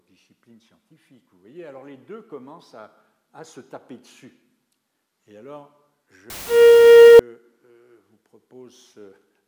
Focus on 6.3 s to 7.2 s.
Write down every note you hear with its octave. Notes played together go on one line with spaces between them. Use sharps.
A#4